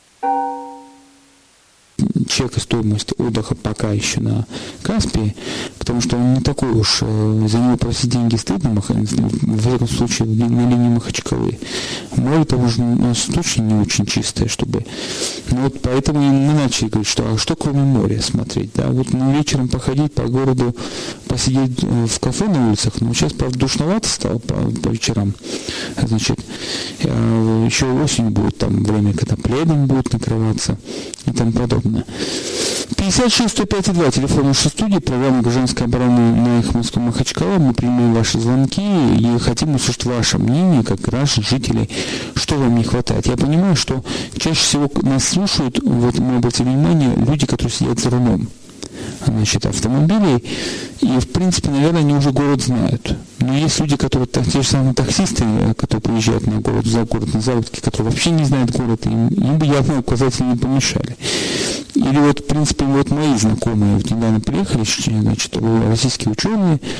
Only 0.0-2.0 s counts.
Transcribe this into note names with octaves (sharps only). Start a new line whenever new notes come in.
C#4 B4 G5 A#5